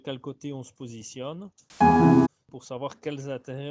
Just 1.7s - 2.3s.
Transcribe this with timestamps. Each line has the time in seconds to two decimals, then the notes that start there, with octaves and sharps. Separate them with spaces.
1.80 E2 G#5
1.99 C3 E3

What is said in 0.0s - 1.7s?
quel côté on se positionne